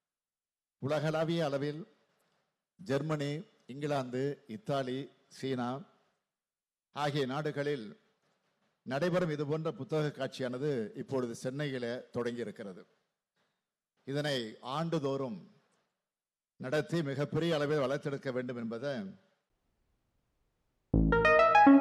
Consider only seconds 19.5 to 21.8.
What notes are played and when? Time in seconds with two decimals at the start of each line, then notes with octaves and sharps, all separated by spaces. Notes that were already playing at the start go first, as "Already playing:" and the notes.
20.94 A1
21.12 A#4
21.25 D#5
21.39 E5
21.55 G#5
21.66 C#4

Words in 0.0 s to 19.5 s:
உலகளாவிய அளவில் ஜெர்மனி இங்கிலாந்து இத்தாலி சீனா ஆகிய நாடுகளில் நடைபெறும் இது போன்ற புத்தக காட்சியானது இப்பொழுது சென்னையில் தொடங்கி இருக்கிறது இதனை ஆண்டுதோறும் நடத்தி மிகப்பெரிய அளவில் வளர்த்தெடுக்க வேண்டும் என்பதை